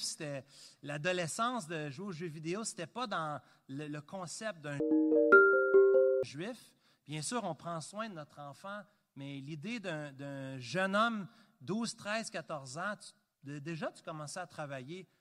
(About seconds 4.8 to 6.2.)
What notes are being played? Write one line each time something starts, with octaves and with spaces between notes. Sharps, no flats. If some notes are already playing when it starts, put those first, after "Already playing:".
Already playing: D#4 A#4 D5
D#4
A#4 D5
G4 F6
C5
G4
C5